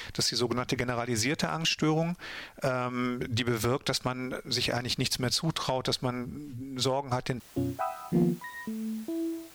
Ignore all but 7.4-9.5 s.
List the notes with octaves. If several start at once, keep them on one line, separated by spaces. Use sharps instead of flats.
F#2 B2 C#4 F4
E5 F#5 G5 B5 D#6 E6
D#3 F3 A#3 B3 F4
B5 A#6
A3
E4